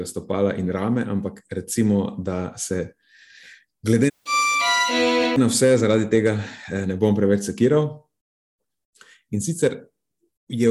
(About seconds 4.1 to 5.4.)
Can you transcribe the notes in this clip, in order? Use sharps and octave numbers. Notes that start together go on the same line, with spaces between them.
D6
F5 B5
B3 E4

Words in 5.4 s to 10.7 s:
na vse zaradi tega eh, ne bom preveč sekiral. In sicer je